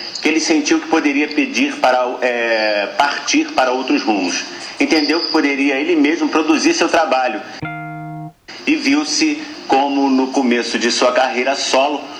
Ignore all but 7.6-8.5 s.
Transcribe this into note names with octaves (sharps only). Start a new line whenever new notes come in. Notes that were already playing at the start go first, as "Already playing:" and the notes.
D#3 F5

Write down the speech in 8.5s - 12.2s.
e viu-se como no começo de sua carreira solo,